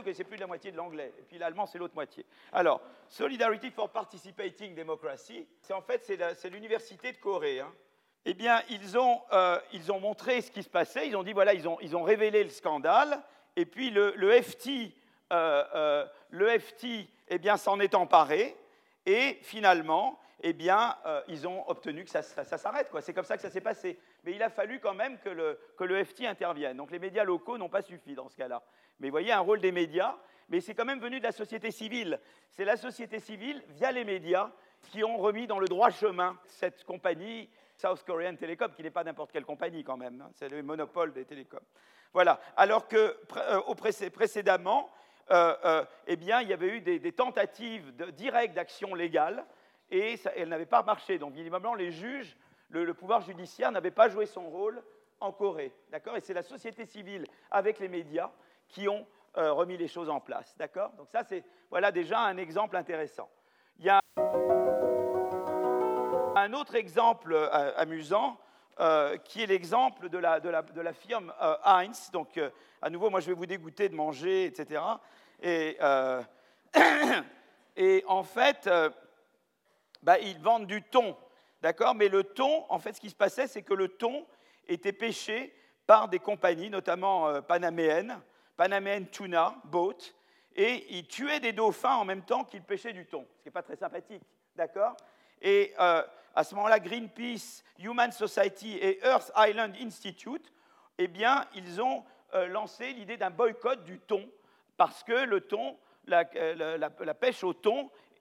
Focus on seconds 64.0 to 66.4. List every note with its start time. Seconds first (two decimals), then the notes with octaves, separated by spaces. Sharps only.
64.17 F#3 D#5
64.33 D#4 C5
64.49 F#4 E5
64.66 F#4 C5
64.82 D#4 B4
64.98 D#4
65.14 F#4
65.31 F#3
65.47 D#4
65.64 B3
65.81 A4
65.96 B3
66.12 B3 C5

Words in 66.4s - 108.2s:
un autre exemple euh, amusant euh, qui est l'exemple de la, de, la, de la, firme Heinz. Donc, à nouveau, moi, je vais vous dégoûter de manger, etc. Et, et en fait, bah, ils vendent du thon. D'accord? Mais le thon, en fait, ce qui se passait, c'est que le thon était pêché par des compagnies, notamment panaméennes, Panamanian Tuna Boat, et il tuait des dauphins en même temps qu'il pêchait du thon, ce qui n'est pas très sympathique, d'accord? Et euh, à ce moment-là, Greenpeace, Human Society et Earth Island Institute, eh bien, ils ont euh, lancé l'idée d'un boycott du thon, parce que le thon, la, euh, pêche au thon